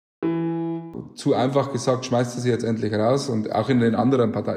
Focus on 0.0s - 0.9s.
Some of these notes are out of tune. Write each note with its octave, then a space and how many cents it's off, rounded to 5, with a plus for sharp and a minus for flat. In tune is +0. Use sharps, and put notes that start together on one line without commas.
E3 +10